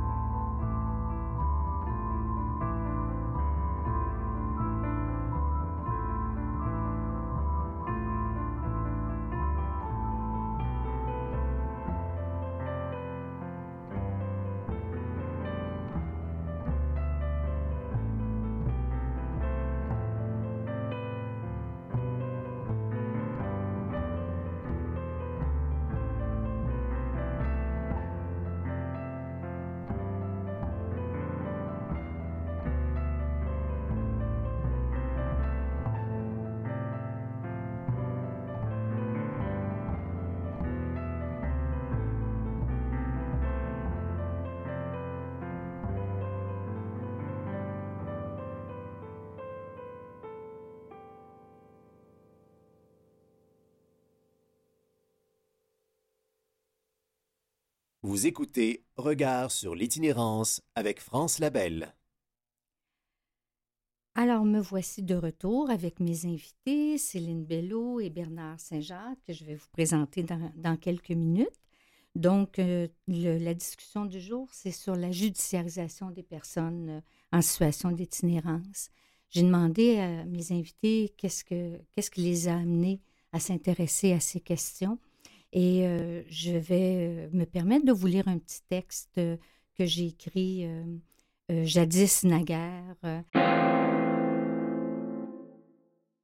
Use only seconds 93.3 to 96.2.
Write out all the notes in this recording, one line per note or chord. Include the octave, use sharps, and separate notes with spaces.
E3 A3 C4 C#4 F4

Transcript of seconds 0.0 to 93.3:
Vous écoutez Regard sur l'itinérance avec France Labelle. Alors, me voici de retour avec mes invités, Céline Bello et Bernard Saint-Jacques, que je vais vous présenter dans, quelques minutes. Donc, euh, la discussion du jour, c'est sur la judiciarisation des personnes euh, en situation d'itinérance. J'ai demandé à mes invités qu'est-ce, que, qu'est-ce qui les a amenés à s'intéresser à ces questions. Et euh, je vais euh, me permettre de vous lire un petit texte euh, que j'ai écrit jadis naguère.